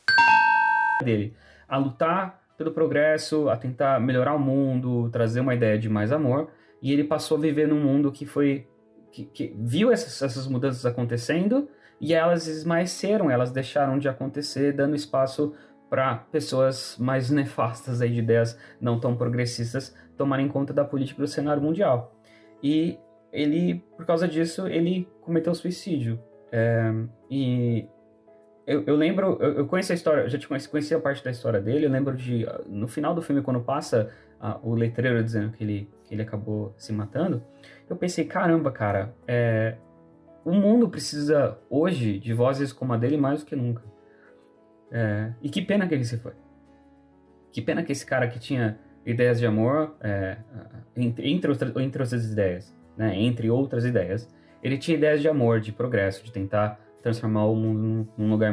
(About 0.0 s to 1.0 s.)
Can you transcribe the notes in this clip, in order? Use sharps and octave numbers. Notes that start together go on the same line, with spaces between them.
G6
A#5
A5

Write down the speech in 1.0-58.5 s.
dele a lutar pelo progresso, a tentar melhorar o mundo, trazer uma ideia de mais amor, e ele passou a viver num mundo que foi que, que viu essas, essas mudanças acontecendo e elas esmaeceram, elas deixaram de acontecer, dando espaço para pessoas mais nefastas aí de ideias não tão progressistas tomarem conta da política do cenário mundial. E ele, por causa disso, ele cometeu suicídio. É, e eu, eu lembro, eu, eu, conheço a história, eu já te conheci, conheci a parte da história dele, eu lembro de, no final do filme, quando passa uh, o letreiro dizendo que ele, que ele acabou se matando, eu pensei, caramba, cara, é, o mundo precisa hoje de vozes como a dele mais do que nunca. É, e que pena que ele se foi. Que pena que esse cara que tinha ideias de amor, é, entre, entre, outras, entre outras ideias, né, entre outras ideias, ele tinha ideias de amor, de progresso, de tentar transformar o mundo num, num lugar